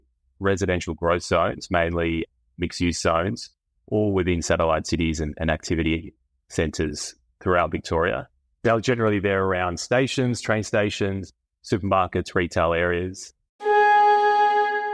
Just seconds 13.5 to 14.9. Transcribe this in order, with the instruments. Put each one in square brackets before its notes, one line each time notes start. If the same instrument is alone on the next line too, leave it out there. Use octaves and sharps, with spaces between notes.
[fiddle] G#4